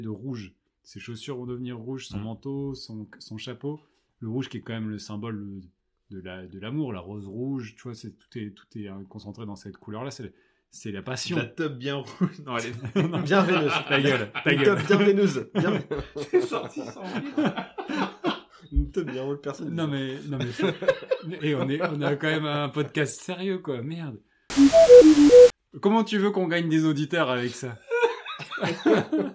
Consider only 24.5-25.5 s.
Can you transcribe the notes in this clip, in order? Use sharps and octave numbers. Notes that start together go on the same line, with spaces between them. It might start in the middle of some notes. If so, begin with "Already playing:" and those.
C#4
E5
B4
D#4
D4
B4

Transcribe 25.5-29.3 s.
Comment tu veux qu'on gagne des auditeurs avec ça